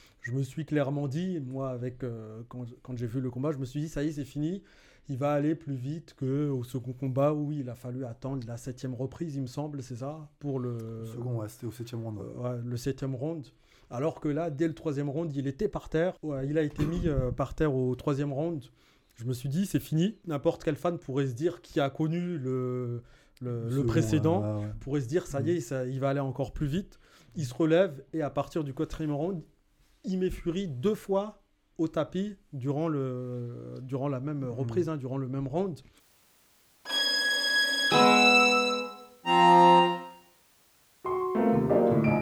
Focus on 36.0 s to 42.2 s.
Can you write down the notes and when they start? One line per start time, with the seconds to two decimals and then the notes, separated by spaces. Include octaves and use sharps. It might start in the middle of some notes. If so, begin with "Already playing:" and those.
36.87 G#6
37.92 G#3 B3 E6
39.26 F3 C4 A#5
41.04 F#4 C6 C#6
41.35 A3 B3 C4 F4 A#4
41.52 D#2 C3
41.69 F#3 A#3 D4 D#4 F4 G4
41.89 D2 A2
42.04 A#1 D#4 D7